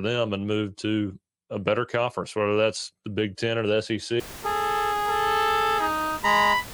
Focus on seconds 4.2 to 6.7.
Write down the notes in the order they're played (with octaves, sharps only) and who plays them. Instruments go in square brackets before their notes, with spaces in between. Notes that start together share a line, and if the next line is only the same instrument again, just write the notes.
[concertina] G#4 [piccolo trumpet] A4
[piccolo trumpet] A4
D#4
[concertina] G#3 A#5 [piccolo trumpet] B5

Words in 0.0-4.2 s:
them and move to a better conference, whether that's the Big Ten or the SEC.